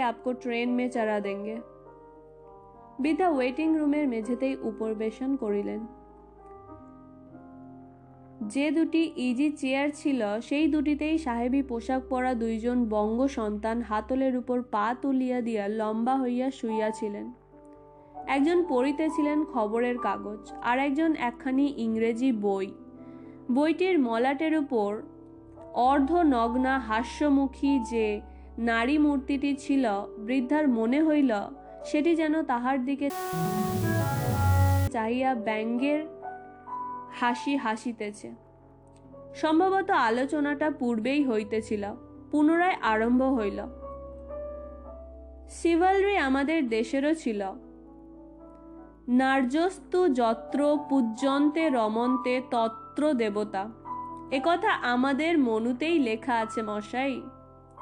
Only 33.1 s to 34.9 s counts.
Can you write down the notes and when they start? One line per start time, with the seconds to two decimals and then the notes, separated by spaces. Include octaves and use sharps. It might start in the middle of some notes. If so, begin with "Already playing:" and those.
Already playing: F#4
33.33 E3
33.45 G#3
33.58 F#3
33.70 A2
33.82 A2 E4
33.99 C#3 C#4
34.10 B2
34.15 A2 B3
34.25 G#2
34.32 F#2 C#4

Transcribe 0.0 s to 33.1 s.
आपको ट्रेन में चढ़ा देंगे বৃদ্ধা ওয়েটিং রুমের মেঝেতেই উপবেশন করিলেন। যে দুটি ইজি চেয়ার ছিল, সেই দুটিতেই সাহেবী পোশাক পরা দুইজন বঙ্গ সন্তান হাতলের উপর পা তুলিয়া দিয়া লম্বা হইয়া শুইয়াছিলেন। একজন পড়িতেছিলেন খবরের কাগজ, আর একজন একখানি ইংরেজি বই। বইটির মলাটের উপর অর্ধ নগ্না হাস্যমুখী যে নারী মূর্তিটি ছিল, বৃদ্ধার মনে হইল সেটি যেন তাহার দিকে